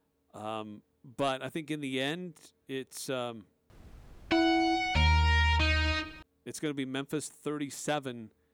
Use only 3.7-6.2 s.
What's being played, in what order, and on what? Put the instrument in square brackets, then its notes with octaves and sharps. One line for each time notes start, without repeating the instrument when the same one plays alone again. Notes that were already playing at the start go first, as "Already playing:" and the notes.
[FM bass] E4 [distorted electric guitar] F#5
[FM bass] D#2 [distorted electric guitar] A#4
[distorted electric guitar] D#4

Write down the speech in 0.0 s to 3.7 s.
Um, but I think in the end, it's um,